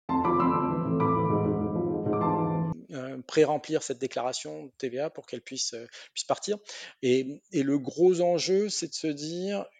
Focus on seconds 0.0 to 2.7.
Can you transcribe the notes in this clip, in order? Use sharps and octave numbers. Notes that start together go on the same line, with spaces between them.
F2 A5 C6
F3 B5 D6
F2 C6 E6
F2
E3
A2
A2 B5 D6
E3
G#2
G#2
G#2
F3
G#2
G#2
D6
E3 A5 C6
E3
E3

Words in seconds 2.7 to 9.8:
euh, pré-remplir cette déclaration TVA pour qu'elle puisse, euh, puisse partir. Et, et le gros enjeu, c'est de se dire